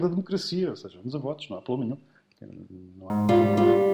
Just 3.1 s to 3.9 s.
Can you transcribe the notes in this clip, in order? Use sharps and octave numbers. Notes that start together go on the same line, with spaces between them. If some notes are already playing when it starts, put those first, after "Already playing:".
Already playing: G#2
G3 F4
G3 F4